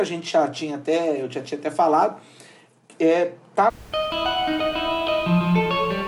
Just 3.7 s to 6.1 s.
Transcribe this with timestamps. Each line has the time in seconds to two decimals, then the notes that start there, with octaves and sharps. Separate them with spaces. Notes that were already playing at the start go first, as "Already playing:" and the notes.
3.94 D#5
4.12 E4
4.26 F#5
4.47 D#4
4.60 D#5
4.75 E4
5.08 D#5
5.26 F3
5.41 F3
5.55 A4
5.71 C#5
5.90 G3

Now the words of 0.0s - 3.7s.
gente já tinha até, eu já tinha até falado, é, tá